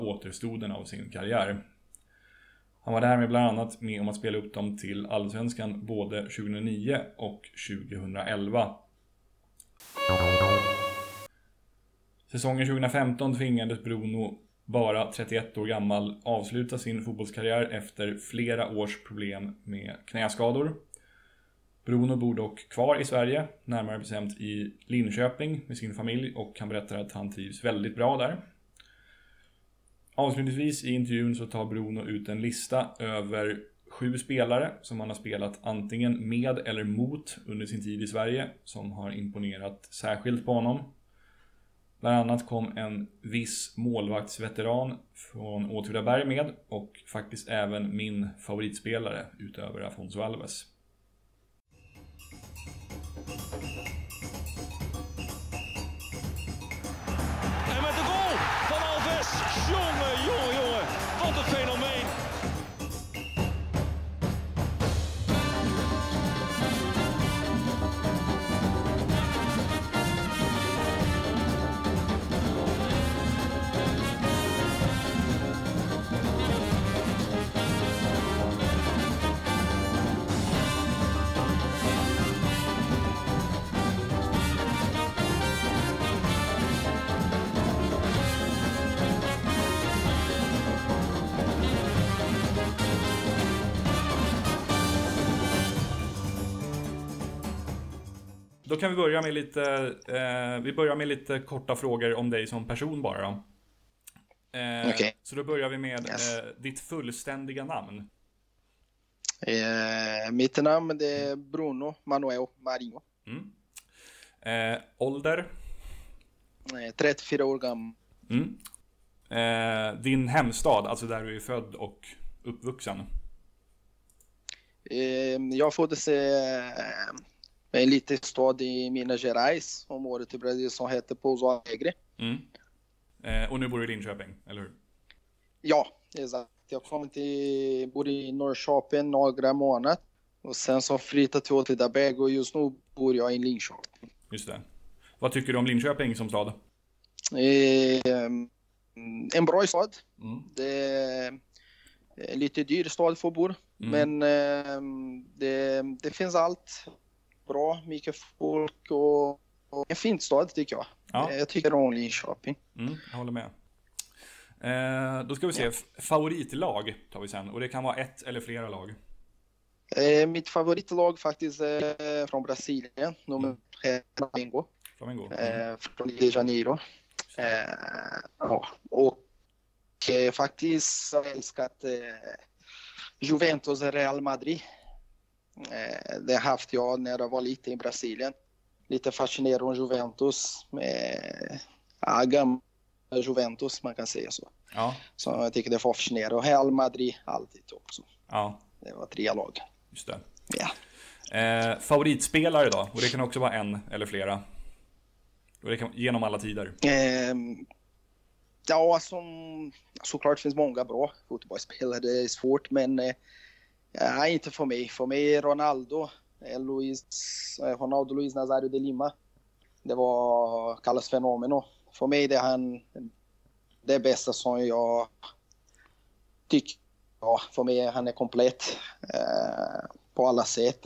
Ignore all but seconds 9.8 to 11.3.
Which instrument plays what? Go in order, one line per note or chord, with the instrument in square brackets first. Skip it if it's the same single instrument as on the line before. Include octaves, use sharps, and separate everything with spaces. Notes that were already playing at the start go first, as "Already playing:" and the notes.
[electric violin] C#5
[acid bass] F#2
F2
F#2
G2
G#2